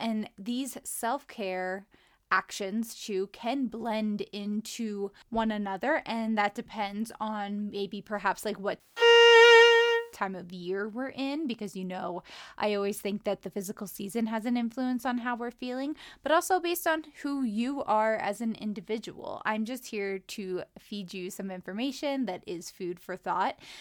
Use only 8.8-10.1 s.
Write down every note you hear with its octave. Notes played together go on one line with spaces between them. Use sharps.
A#4